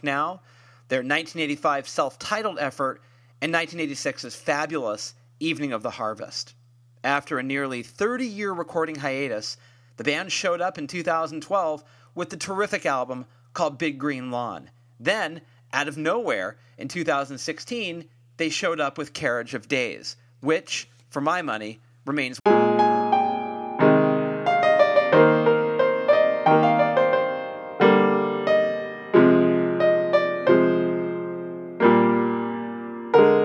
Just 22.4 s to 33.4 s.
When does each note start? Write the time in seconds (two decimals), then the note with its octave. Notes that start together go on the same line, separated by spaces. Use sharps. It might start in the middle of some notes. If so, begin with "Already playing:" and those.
22.46 A#2 G#3 G#5
22.79 G#5
23.12 G5
23.79 C3 D#3 G#3
24.46 F5
24.63 D#5
24.79 D5
24.96 D5
25.12 D#3 A#3 C5
25.46 A#4
25.79 C5
26.08 D5
26.13 D#5
26.46 D#3 A#3 G5
26.63 F5
26.79 D5
26.97 C5
27.13 C5
27.80 D3 G3 A#3
28.47 D#5
29.14 C3 F3 G#3
29.80 D#5
30.13 D5
30.47 C3 F3 G#3 C5
31.80 A#2 G3 A#3
33.14 D3 G#3 A#4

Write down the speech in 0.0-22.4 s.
Now, their 1985 self titled effort, and 1986's fabulous Evening of the Harvest. After a nearly 30 year recording hiatus, the band showed up in 2012 with the terrific album called Big Green Lawn. Then, out of nowhere, in 2016, they showed up with Carriage of Days, which, for my money, remains